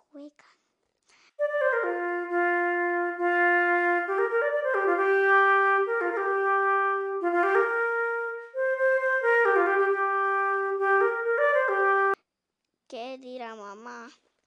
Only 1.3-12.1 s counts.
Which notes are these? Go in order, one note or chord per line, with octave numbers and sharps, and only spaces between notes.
D5
D5
C5
A#4
F4
F4
F4
G4
A#4
A#4
D5
D5
C5
G4
F4
G4
A#4
F4
A#4
G4
F4
F4
G4
A#4
C5
C5
C5
A#4
G4
F4
G4
G4
G4
G4
A#4
A#4
D5
C5
G4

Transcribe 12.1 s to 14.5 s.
¿Qué dirá mamá?